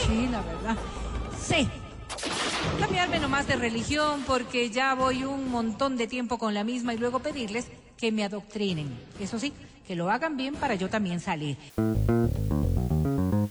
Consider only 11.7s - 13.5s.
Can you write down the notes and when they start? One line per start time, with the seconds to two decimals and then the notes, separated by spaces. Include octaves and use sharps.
11.78 A2
11.95 G#1
12.09 A#2
12.24 D1
12.37 G#1
12.51 D2
12.63 F1
12.77 B1
12.90 D#2
13.05 C#3
13.18 F#2
13.32 G#2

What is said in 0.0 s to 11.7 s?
Sí, la verdad. Sí. Cambiarme nomás de religión porque ya voy un montón de tiempo con la misma y luego pedirles que me adoctrinen. Eso sí, que lo hagan bien para yo también salir.